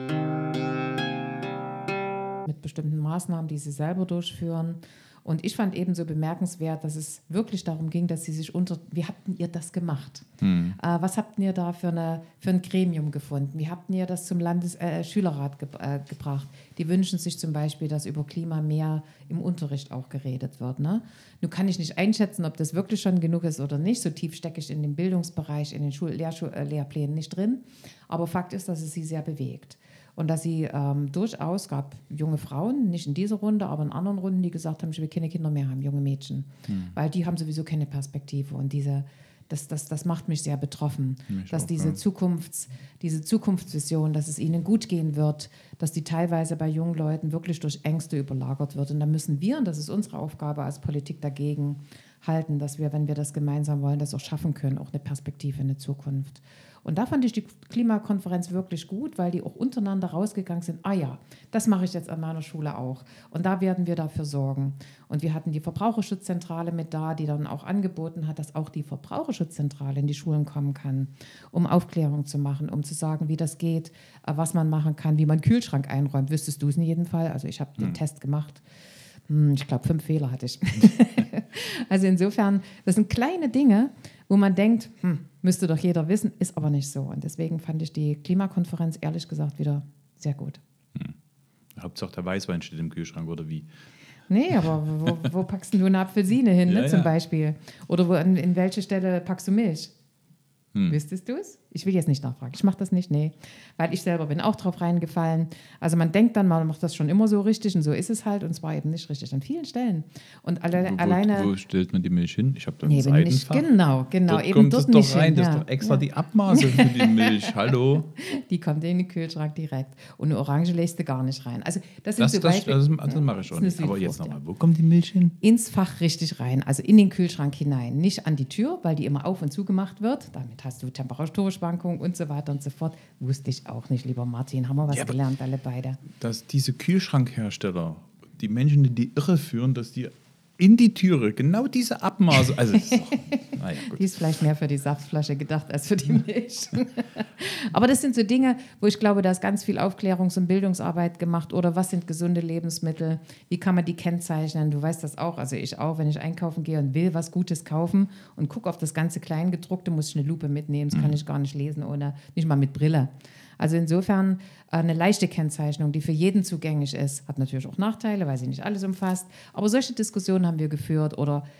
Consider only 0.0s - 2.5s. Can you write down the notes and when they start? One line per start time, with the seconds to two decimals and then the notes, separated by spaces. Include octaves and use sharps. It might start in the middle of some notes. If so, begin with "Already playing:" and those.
Already playing: C3
0.09 D#3
0.54 C3
0.98 A#3 G#5
1.43 G3
1.88 G3